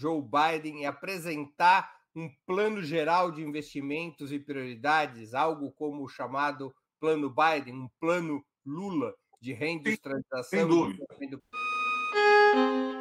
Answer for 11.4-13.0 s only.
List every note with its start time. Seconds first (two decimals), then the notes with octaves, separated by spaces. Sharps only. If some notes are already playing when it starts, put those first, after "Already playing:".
11.54 D#6
12.14 G#4
12.55 C4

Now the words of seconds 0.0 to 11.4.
Joe Biden, e apresentar um plano geral de investimentos e prioridades, algo como o chamado Plano Biden, um plano Lula de reindustrialização do